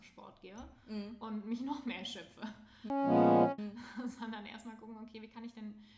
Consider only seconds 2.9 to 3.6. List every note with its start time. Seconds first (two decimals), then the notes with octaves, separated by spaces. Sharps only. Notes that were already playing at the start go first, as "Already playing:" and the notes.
Already playing: C#4
3.04 A#2 F3 G#3 B3